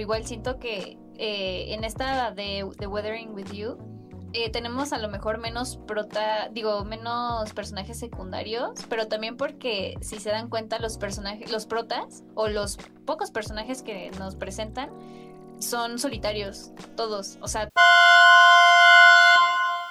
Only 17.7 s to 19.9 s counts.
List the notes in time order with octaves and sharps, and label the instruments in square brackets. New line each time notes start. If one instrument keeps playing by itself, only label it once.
[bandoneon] F5 C6 F#6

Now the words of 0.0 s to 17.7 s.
igual siento que eh, en esta de, The Weathering With You, eh, tenemos a lo mejor menos prota, digo, menos personajes secundarios, pero también porque si se dan cuenta los personajes, los protas o los pocos personajes que nos presentan son solitarios, todos, o sea,